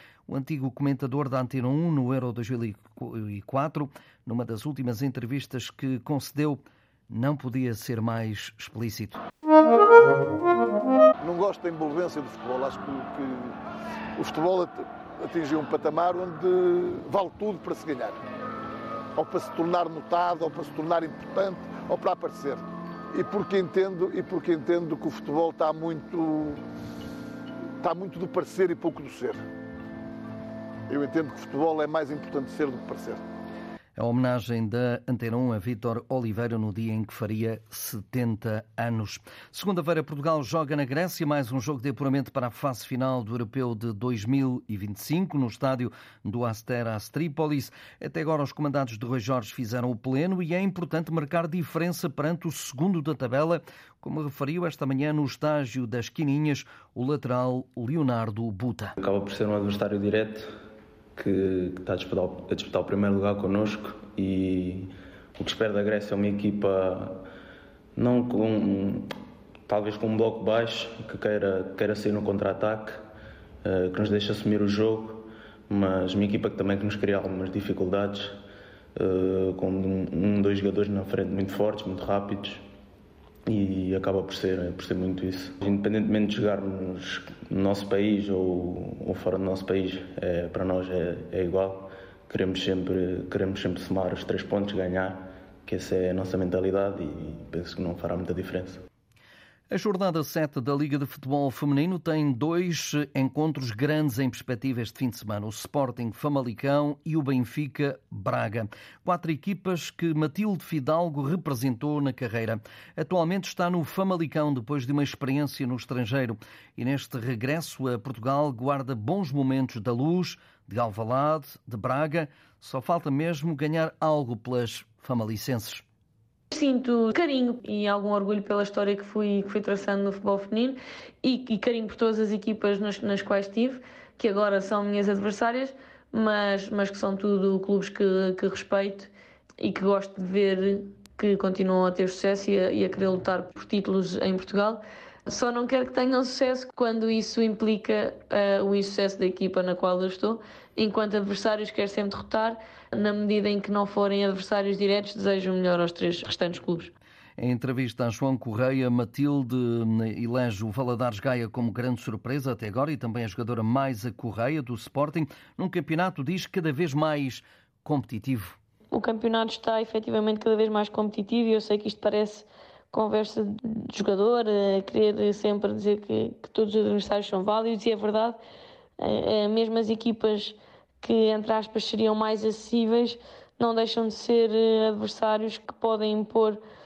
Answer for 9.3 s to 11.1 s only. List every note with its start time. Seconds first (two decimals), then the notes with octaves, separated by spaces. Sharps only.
9.45 D#4
9.63 A#3
9.75 G#4
9.88 A#4
10.01 C#3
10.13 C#3
10.24 G#2
10.41 F4
10.54 A#3
10.68 G#3
10.82 C4
10.96 D#5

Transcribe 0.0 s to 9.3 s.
o antigo comentador da Antena 1 no Euro 2004, numa das últimas entrevistas que concedeu, não podia ser mais explícito.